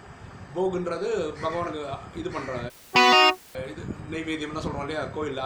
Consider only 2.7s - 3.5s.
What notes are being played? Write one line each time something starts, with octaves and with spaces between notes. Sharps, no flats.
B3 F#4
D#4